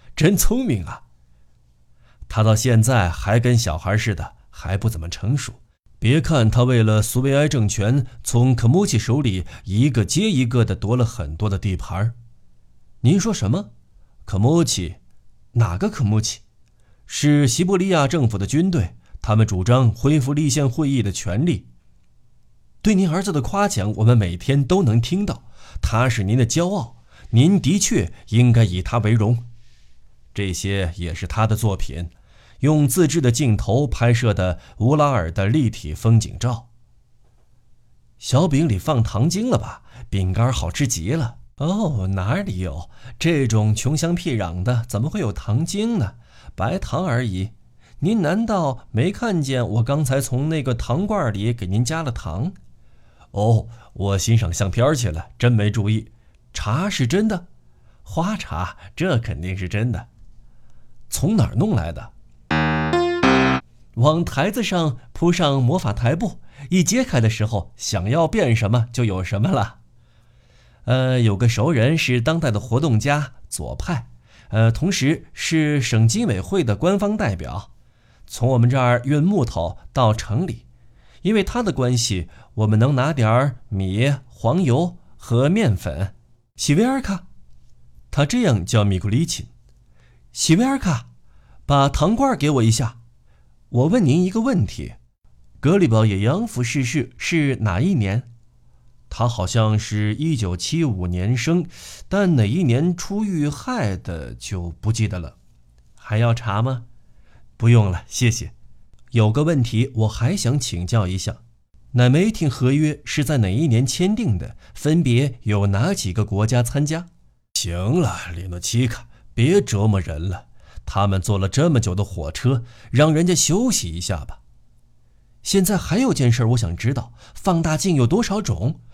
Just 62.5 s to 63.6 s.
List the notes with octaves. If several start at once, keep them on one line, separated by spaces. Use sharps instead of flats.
D#2
F4
C2 C3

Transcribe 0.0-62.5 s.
真聪明啊！”他到现在还跟小孩似的，还不怎么成熟。别看他为了苏维埃政权，从可穆奇手里一个接一个的夺了很多的地盘您说什么？可穆奇？哪个可穆奇？是西伯利亚政府的军队，他们主张恢复立宪会议的权利。对您儿子的夸奖，我们每天都能听到。他是您的骄傲，您的确应该以他为荣。这些也是他的作品，用自制的镜头拍摄的乌拉尔的立体风景照。小饼里放糖精了吧？饼干好吃极了。哦，哪里有这种穷乡僻壤的？怎么会有糖精呢？白糖而已。您难道没看见我刚才从那个糖罐里给您加了糖？哦，我欣赏相片去了，真没注意。茶是真的，花茶这肯定是真的。从哪儿弄来的？